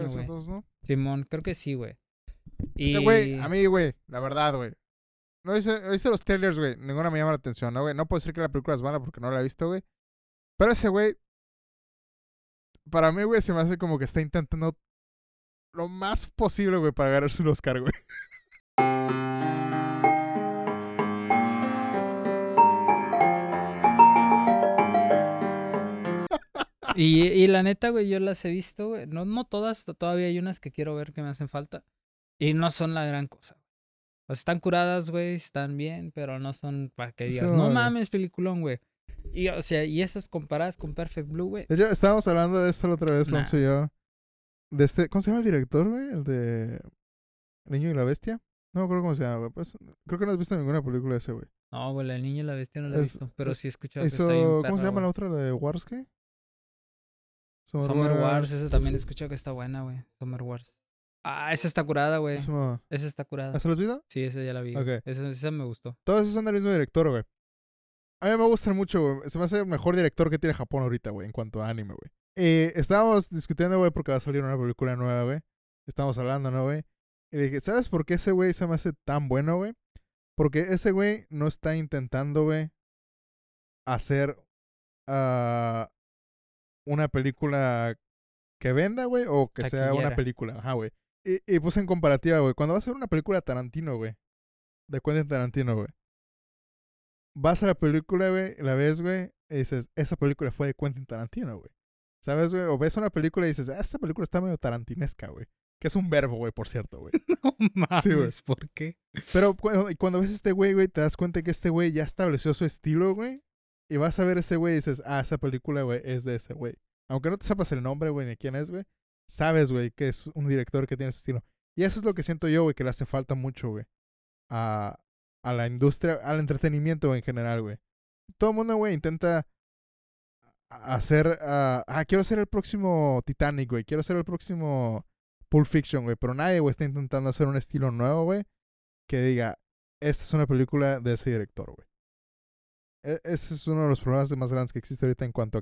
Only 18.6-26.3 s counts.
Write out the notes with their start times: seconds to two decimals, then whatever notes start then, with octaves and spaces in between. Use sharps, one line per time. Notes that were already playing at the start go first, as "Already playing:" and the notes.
18.78 C3 G5
19.09 C3
19.41 D#3
19.72 D#3
20.03 D#4 G5
20.35 G#3
20.67 G#2
20.99 G#2
21.30 A#2 G5
21.62 C4
21.94 G3
22.25 G3
22.57 G#2 A#5
22.88 G#1 G#5
23.13 F5
23.20 F3 G5
23.52 F2
23.83 A#2 G#5
23.99 A#5
24.16 A#3 G#5
24.31 G#5
24.47 G3 F5
24.63 D5
24.78 G#2 G#5
24.94 F5
25.10 D#3 D5
25.41 G3
25.74 G#2
26.05 F3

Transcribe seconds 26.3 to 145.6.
Y, y la neta, güey, yo las he visto, güey. No, no todas, todavía hay unas que quiero ver que me hacen falta. Y no son la gran cosa. güey. O sea, están curadas, güey, están bien, pero no son para que Sí, digas, no güey. mames, peliculón, güey. Y, o sea, y esas comparadas con Perfect Blue, güey. Estábamos hablando de esto la otra vez, Nah. Lonzo y yo. De este, ¿cómo se llama el director, güey? El de Niño y la Bestia. No me acuerdo cómo se llama, güey. Pues, creo que no has visto ninguna película de ese, güey. No, güey, el niño y la bestia no la he Es- visto, pero es- sí he escuchado que Hizo, está bien ¿cómo perra, se llama güey. la otra? ¿La de Wars, qué? Summer Wars, esa también he escuchado que está buena, güey. Summer Wars. Ah, esa está curada, güey. Eso- Esa está curada. ¿Has los visto? Sí, esa ya la vi. güey. Ok. Esa, esa me gustó. Todos esos son del mismo director, güey. A mí me gustan mucho, güey. Se me hace el mejor director que tiene Japón ahorita, güey, en cuanto a anime, güey. Eh, estábamos discutiendo, güey, porque va a salir una película nueva, güey. Estábamos hablando, ¿no, güey? Y le dije, ¿sabes por qué ese güey se me hace tan bueno, güey? Porque ese güey no está intentando, güey, hacer ah, una película que venda, güey, o que sea una película. Ajá, güey. Y, y puse en comparativa, güey. Cuando vas a ver una película Tarantino, güey. De Quentin Tarantino, güey. Vas a la película, güey, la ves, güey, y dices, esa película fue de Quentin Tarantino, güey. ¿Sabes, güey? O ves una película y dices, ah, esta película está medio tarantinesca, güey. Que es un verbo, güey, por cierto, güey. No mames, Sí, güey. ¿por qué? Pero cuando, ves a este güey, güey, te das cuenta que este güey ya estableció su estilo, güey. Y vas a ver ese güey y dices, ah, esa película, güey, es de ese güey. Aunque no te sepas el nombre, güey, ni quién es, güey. Sabes, güey, que es un director que tiene ese estilo. Y eso es lo que siento yo, güey, que le hace falta mucho, güey. A, a la industria, al entretenimiento güey, en general, güey. Todo el mundo, güey, intenta hacer... ah, quiero ser el próximo Titanic, güey. Quiero ser el próximo Pulp Fiction, güey. Pero nadie, güey, está intentando hacer un estilo nuevo, güey. Que diga, esta es una película de ese director, güey. E- ese es uno de los problemas más grandes que existe ahorita en cuanto a